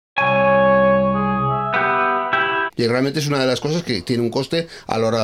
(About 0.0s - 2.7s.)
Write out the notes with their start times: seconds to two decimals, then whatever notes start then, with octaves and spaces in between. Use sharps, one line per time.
0.18 C2 C#5 G#5
1.15 G#4
1.50 E5
1.74 B3 G4
2.33 E4 G4